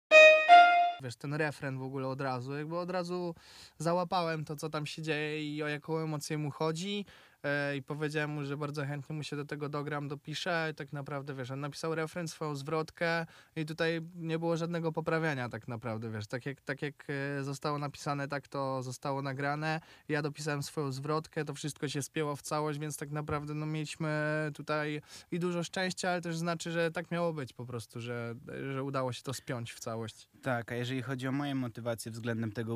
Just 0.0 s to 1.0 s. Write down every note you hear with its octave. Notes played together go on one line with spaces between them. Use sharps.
D#5
F5